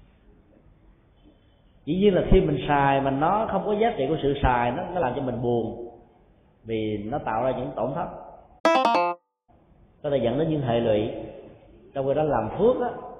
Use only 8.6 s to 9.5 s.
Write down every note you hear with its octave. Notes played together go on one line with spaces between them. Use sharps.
E4
C4
A#3
F3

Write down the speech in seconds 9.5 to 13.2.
Có thể dẫn đến những hệ lụy. Trong khi đó làm phước á,